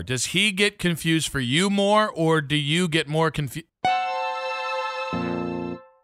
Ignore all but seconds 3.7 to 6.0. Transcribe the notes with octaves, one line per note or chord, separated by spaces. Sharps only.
C5 F#5 A5 E6
F2 A#2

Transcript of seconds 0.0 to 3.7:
Does he get confused for you more, or do you get more confused?